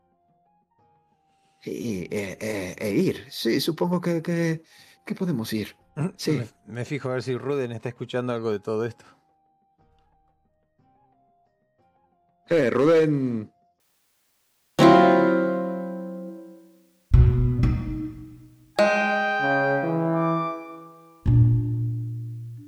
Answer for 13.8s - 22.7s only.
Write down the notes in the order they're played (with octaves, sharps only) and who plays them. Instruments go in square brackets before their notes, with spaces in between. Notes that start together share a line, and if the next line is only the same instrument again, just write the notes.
[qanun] F#3 C4 E4 F4
[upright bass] B2
D#4
[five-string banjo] G#3 [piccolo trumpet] G5
[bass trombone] C#3
E3
[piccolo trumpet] D6
[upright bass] A#2 D4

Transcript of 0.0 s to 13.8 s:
Y, e, e, e, ir. Sí, supongo que, que, podemos ir. Sí. Me, fijo a ver si Ruden está escuchando algo de todo esto. Eh, Ruden